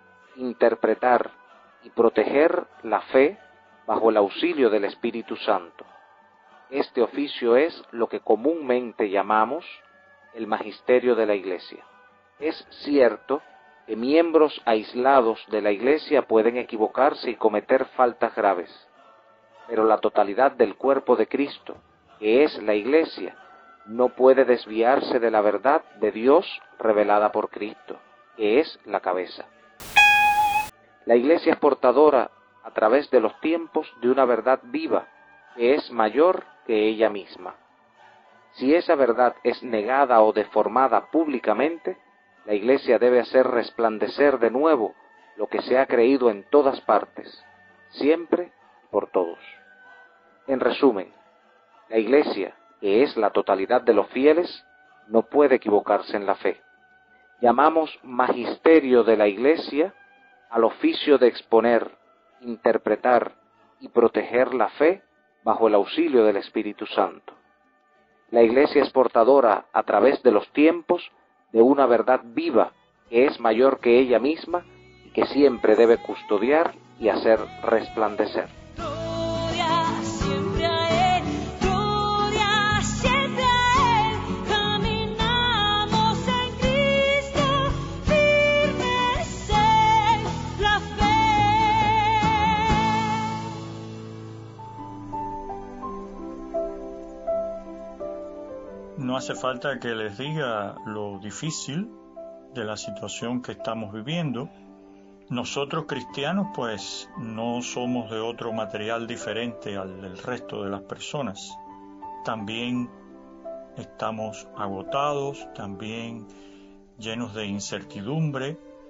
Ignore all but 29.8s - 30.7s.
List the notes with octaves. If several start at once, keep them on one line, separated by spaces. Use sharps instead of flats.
G#5